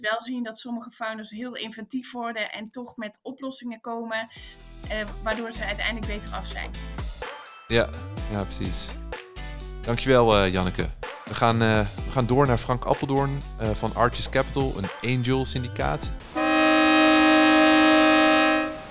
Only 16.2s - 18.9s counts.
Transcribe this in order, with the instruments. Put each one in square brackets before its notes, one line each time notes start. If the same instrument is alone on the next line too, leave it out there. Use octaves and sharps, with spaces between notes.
[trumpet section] C4 C#5 D#5 [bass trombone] D#4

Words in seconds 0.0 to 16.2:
wel zien dat sommige founders heel inventief worden en toch met oplossingen komen, waardoor ze uiteindelijk beter af zijn. Ja, ja precies. Dankjewel uh, Janneke. We gaan, uh, we gaan door naar Frank Appeldoorn uh, van Arches Capital, een angel syndicaat.